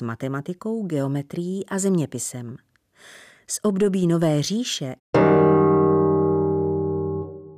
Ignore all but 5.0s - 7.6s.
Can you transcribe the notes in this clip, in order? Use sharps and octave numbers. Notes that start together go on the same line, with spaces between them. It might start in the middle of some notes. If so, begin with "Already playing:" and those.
F#2 D#3 G3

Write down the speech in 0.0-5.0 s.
matematikou, geometrií a zeměpisem. Z období Nové říše